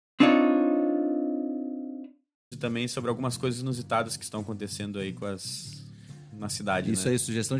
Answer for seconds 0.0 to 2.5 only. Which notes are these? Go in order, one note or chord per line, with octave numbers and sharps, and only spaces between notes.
C4 D4 D#4 F4 C#5